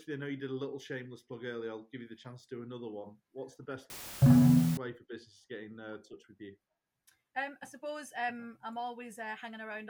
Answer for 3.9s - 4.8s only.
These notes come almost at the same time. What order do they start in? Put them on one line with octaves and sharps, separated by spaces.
C#3 B3 E3